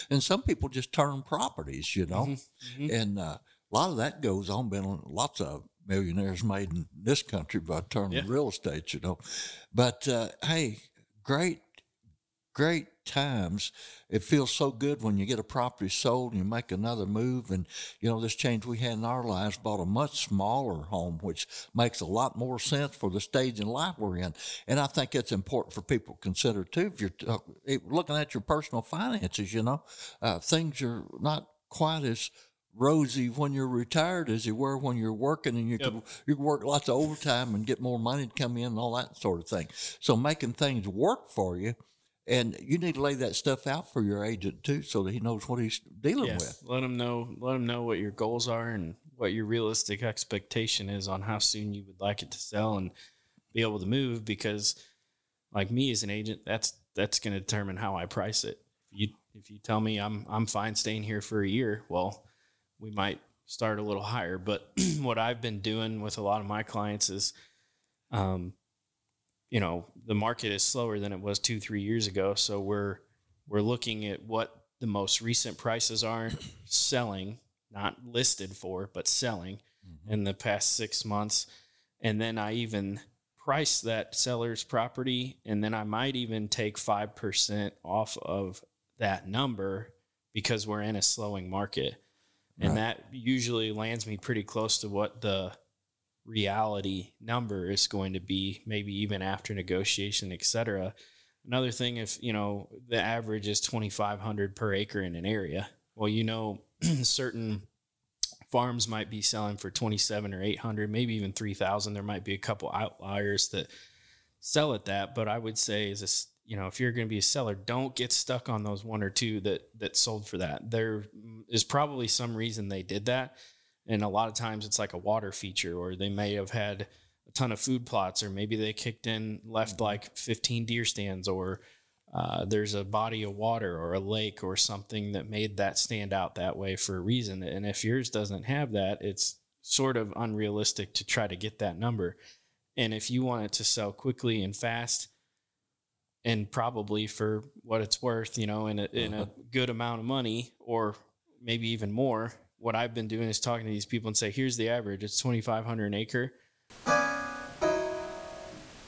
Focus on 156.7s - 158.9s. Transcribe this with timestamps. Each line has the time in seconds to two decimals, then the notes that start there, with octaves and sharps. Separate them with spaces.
156.86 B3 C#4 B4 D5 F5 G#5
157.62 F#3 D#4 E4